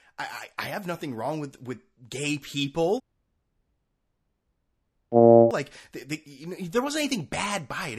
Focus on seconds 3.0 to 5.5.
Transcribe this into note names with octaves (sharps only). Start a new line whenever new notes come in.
A#2